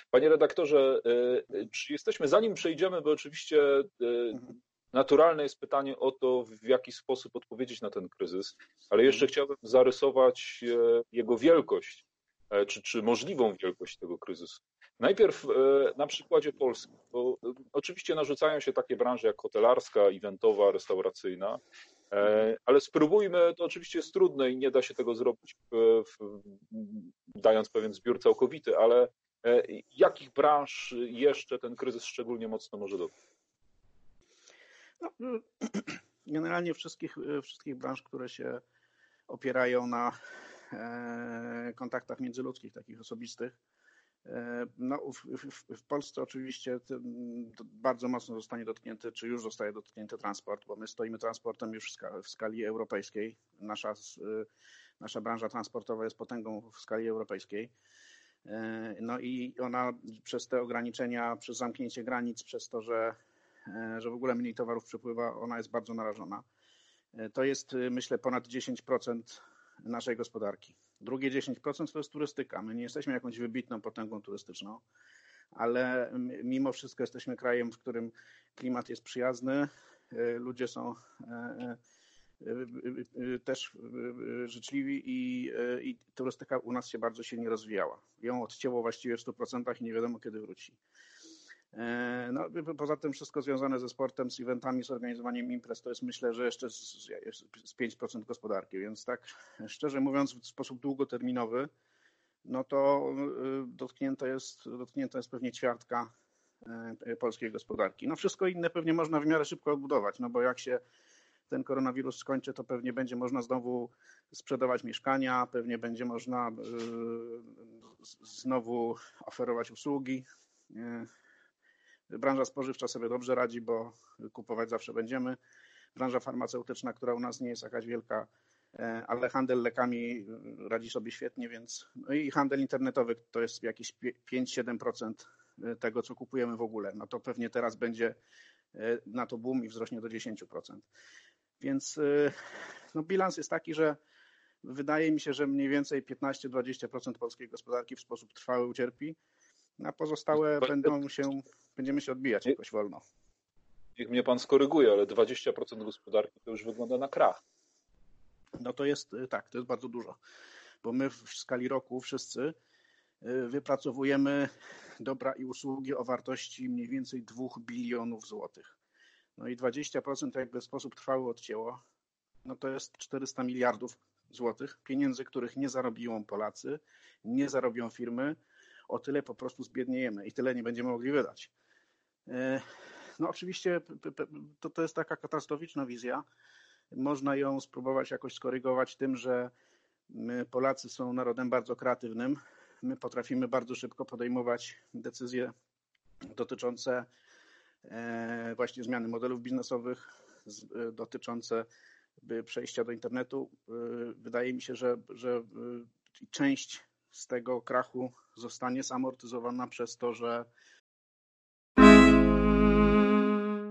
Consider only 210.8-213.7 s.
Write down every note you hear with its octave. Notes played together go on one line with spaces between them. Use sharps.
G#1 G#3 C4 E4 E5
G#3